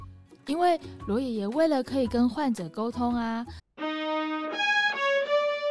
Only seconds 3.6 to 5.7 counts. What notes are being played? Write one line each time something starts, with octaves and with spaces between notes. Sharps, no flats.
D#4
G#5
C#5
D5